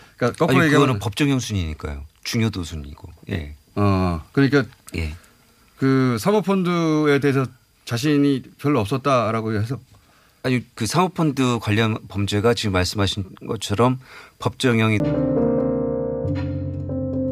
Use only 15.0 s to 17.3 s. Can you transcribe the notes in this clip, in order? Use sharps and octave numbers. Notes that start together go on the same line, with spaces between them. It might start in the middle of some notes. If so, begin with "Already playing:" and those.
Already playing: D2 C3 D#3 D4
C4
A#3
C4
F#1 F#2 D3
C4
C4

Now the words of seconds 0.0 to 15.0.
그러니까 거꾸로 아니 얘기하면 그거는 법정형 순이니까요. 중요도 순이고. 예. 어 그러니까 예. 그 사모펀드에 대해서 자신이 별로 없었다라고 해서 아니 그 사모펀드 관련 범죄가 지금 말씀하신 것처럼 법정형이